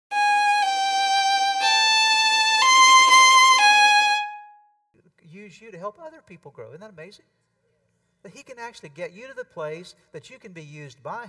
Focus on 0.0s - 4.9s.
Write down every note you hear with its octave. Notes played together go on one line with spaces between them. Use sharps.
G#5
G5
A5
C6
C6
G#5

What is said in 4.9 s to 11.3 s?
use you to help other people grow. Isn't that amazing? That He can actually get you to the place that you can be used by